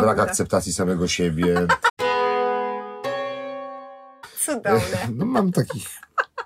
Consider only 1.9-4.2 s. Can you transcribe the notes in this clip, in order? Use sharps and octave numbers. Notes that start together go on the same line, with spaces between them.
G#3 B3 G#4
C4 C#5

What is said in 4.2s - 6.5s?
Cudowne. No mam takich